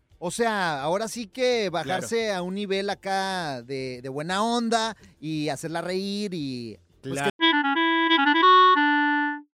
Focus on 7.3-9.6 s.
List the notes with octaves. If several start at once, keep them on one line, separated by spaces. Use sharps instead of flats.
E4
D4
C#4
E4
E4
C#4
D4
E4
F#4
D4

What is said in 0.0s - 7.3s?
O sea, ahora sí que bajarse a un nivel acá de, de buena onda y hacerla reír y pues Claro.